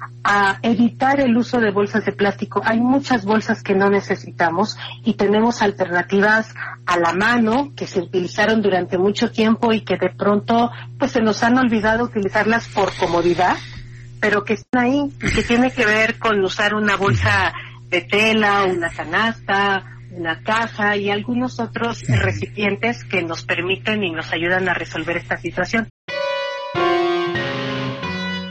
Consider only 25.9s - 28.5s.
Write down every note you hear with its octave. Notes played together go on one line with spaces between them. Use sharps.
B4 C#5 D5
F3 F4 F#4 C5 C#6
C3 G#3 C5 C#5 A#6
F#2 B4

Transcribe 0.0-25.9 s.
a evitar el uso de bolsas de plástico. Hay muchas bolsas que no necesitamos y tenemos alternativas a la mano que se utilizaron durante mucho tiempo y que de pronto pues se nos han olvidado utilizarlas por comodidad, pero que están ahí y que tiene que ver con usar una bolsa de tela, una canasta, una caja y algunos otros recipientes que nos permiten y nos ayudan a resolver esta situación.